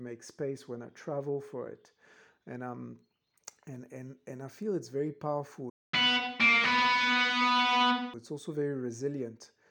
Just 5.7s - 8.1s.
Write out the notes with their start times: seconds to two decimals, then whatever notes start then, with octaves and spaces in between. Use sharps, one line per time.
5.95 B3
6.41 A#3
6.64 B3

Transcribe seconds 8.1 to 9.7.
It's also very resilient.